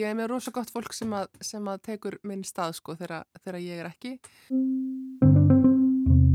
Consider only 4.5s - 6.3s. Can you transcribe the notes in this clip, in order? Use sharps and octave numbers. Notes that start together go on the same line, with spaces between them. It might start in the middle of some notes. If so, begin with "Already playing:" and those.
Already playing: C4
G2 D3 C4
D4
C4
C4
E2 C3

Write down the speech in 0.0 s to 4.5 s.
Ég er með rosa gott fólk sem að, sem að tekur minn stað sko þegar, þegar ég er ekki